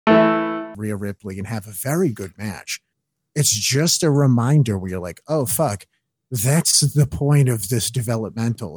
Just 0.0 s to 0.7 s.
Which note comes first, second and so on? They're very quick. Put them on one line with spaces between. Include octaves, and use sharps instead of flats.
A3 E3 E4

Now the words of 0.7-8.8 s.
Rhea Ripley and have a very good match, it's just a reminder where you're like, oh, fuck, that's the point of this developmental